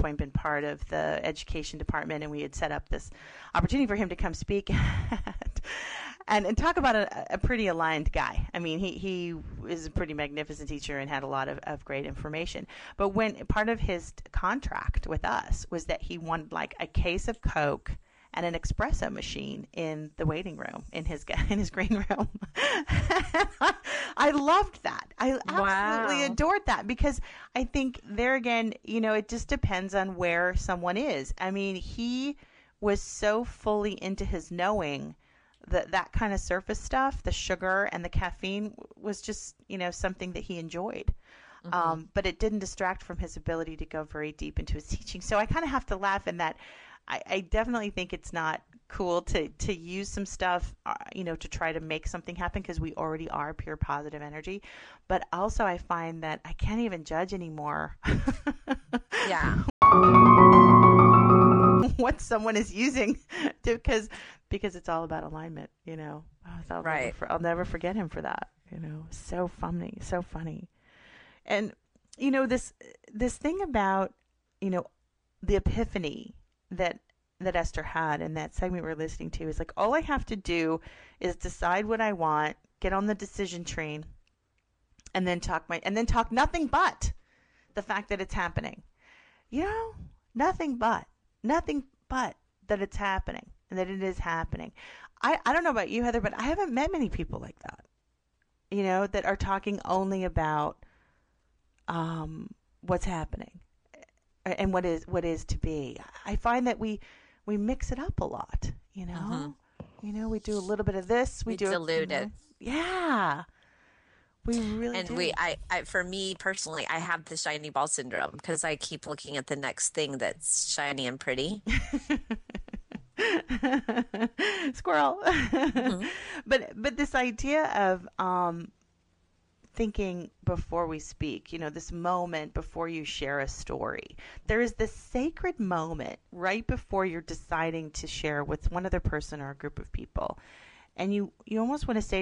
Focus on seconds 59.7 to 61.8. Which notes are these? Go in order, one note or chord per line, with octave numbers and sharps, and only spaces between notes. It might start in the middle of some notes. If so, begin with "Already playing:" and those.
C#6
F#3 D6
A#2 D#6
C#6
A#2 C6
F#3 B5
A#2 C6
A#2 C6
F#3 C#6
A#2 D6
F#3 E6
F#3 D#6
A#2 D#6
E6
F#3 D#6